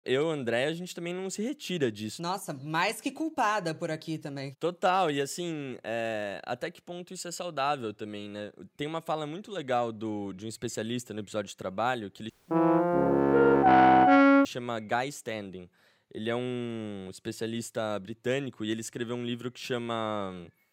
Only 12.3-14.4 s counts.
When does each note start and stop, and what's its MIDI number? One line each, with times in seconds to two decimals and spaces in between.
12.51 12.79 52
12.51 13.20 53
12.94 13.60 37
13.31 13.55 70
13.64 14.02 36
13.64 14.19 78
14.07 14.41 61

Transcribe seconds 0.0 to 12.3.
Eu, André, a gente também não se retira disso. Nossa, mais que culpada por aqui também. Total, e assim, é... até que ponto isso é saudável também, né? Tem uma fala muito legal do, de um especialista no episódio de trabalho que ele